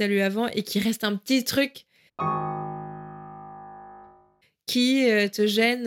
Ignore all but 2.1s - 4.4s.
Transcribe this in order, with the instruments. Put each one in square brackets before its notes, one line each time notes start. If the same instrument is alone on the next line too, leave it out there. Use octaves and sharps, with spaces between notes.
[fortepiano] G#1 C#6 D#6